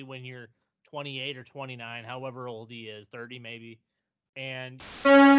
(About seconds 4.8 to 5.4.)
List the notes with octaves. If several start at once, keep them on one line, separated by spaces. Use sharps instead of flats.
C#4